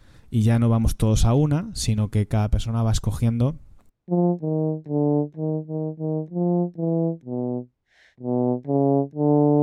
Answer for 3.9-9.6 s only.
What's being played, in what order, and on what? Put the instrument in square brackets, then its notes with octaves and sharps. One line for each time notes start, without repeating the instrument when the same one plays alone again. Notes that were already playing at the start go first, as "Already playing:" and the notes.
[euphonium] F3
D#3
D3
D#3
D#3
D#3
F3
E3
B2
B2
C#3
D3